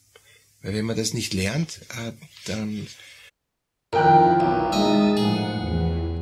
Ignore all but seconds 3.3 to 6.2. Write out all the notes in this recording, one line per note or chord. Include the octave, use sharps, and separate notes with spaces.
F2 D#3 E4 F4 A#4 G5 F#6
B1
G#3 D#4 D#5 E5 A5 D#6 A6
A2 F3 G#4 F#5
E2 E3